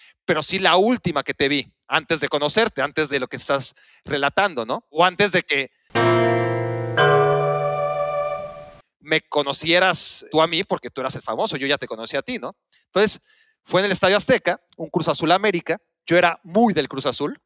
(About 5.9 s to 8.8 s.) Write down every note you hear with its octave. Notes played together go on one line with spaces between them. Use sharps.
A#2 E3 A#3 C4
D3 G#4 D5 E5 F#5 C6 D6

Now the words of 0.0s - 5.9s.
pero sí la última que te vi, antes de conocerte, antes de lo que estás relatando, ¿no? O antes de que